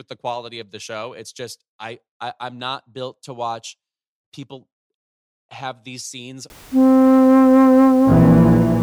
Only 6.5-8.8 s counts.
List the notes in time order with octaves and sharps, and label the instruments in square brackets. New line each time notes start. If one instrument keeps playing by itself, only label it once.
[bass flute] C4
[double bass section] A#1 E3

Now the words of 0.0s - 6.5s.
with the quality of the show. It's just I, I I'm not built to watch people have these scenes